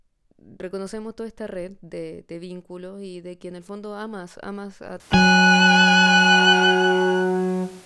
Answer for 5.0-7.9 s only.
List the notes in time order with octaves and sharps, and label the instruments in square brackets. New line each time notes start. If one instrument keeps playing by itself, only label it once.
[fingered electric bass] F#3 [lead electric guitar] G#5 [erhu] F#6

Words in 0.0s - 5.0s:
reconocemos toda esta red de, vínculos y de que en el fondo amas, amas a